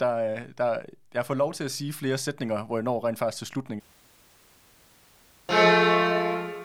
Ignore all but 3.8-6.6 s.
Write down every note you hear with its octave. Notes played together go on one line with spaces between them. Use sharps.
F3 G#3 A3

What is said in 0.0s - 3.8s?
Der, der, jeg får lov til at sige flere sætninger, hvor jeg når rent faktisk til slutningen